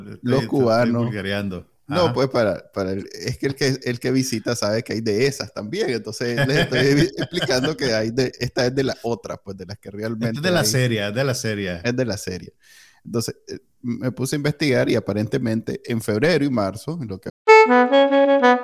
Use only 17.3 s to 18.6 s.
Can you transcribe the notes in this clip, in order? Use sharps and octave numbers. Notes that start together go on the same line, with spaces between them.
A4
B3
C#4
C#4
C#4
B3